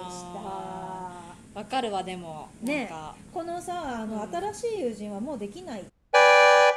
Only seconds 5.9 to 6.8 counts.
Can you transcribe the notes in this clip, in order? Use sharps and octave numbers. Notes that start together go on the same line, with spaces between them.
B4 D5 G5 G#5